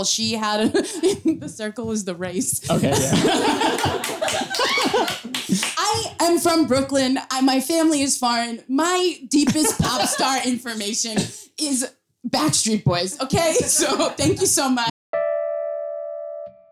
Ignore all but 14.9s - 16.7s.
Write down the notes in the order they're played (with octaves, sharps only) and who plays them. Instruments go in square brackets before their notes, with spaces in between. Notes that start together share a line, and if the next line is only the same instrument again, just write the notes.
[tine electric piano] D5 E5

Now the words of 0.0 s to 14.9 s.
She had a, the circle is the race. Okay. Yeah. I am from Brooklyn. I, my family is foreign. My deepest pop star information is Backstreet Boys. Okay, so thank you so much.